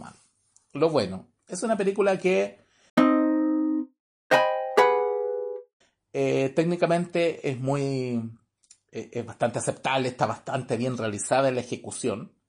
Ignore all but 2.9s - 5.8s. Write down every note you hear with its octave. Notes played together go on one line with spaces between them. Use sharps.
C4 D#4 D#5
C5 D#5 G5 G#5 B5
G4 G#4 B4 F#5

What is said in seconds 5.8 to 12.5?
eh, técnicamente es muy eh, es bastante aceptable, está bastante bien realizada en la ejecución,